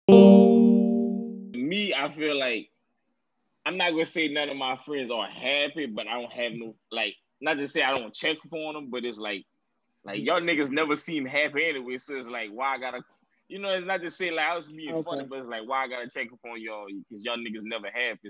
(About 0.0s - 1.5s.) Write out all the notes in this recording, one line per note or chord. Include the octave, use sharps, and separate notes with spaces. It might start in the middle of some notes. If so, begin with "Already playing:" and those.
G3 A#3